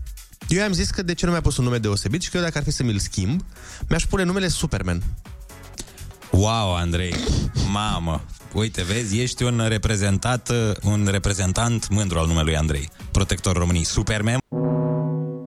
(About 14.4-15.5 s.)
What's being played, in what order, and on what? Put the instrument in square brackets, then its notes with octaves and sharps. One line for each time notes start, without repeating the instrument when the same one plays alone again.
[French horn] B2 [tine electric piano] D#3 C4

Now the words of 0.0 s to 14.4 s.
eu i-am zis că de ce nu mi-a pus un nume deosebit și că eu dacă ar fi să mi-l schimb, mi-aș pune numele Superman. Wow, Andrei, mamă. Uite, vezi, ești un reprezentat, un reprezentant mândru al numelui Andrei. Protector României. Superman,